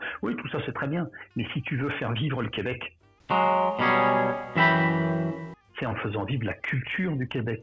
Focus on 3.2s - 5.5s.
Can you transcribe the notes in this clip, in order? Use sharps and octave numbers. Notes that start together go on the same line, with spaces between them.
F#3 G#3
B2 F#3 G3 C#4 G#4
F#2 E3 E5 G5 B5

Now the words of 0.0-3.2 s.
Oui, tout ça c'est très bien. Mais si tu veux faire vivre le Québec,